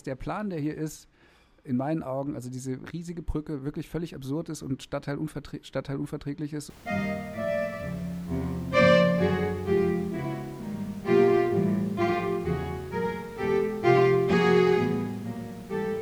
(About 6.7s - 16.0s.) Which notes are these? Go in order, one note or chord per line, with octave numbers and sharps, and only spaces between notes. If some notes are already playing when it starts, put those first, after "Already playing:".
F#2 D#3 G3 A#3 D#5 F5
A2 F3 A#3 D5 E5
E2 C#3 F3
E2 C3 F3
C#3 F3 A#3 C5 D5
F#2 D3 F#3 F#4 G#4
F2 C3 F3 G#3 F4 G4
C#3 F3 G#3 B3 E4 F#4
G#2 D#3 G3 A#3
B2 F#3 A#3 F4 G4
A2 E3 G3
A2 F3 A3 F4 G4
E2 C#3 E3 F#4 G#4
A#2 F#3 A3 G#4 A#4
E2 B2 G#3 B3 G4 A4
C3 F3 A3 F4 G4
C3 F3 A#3 F#4 G#4
A2 E3 G3 B3
A#2 F#3 A#3
G#2 E3 G3 A#3 G4 A4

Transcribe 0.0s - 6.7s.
der Plan, der hier ist, in meinen Augen, also diese riesige Brücke wirklich völlig absurd ist und stadtteilunverträ stadtteilunverträglich ist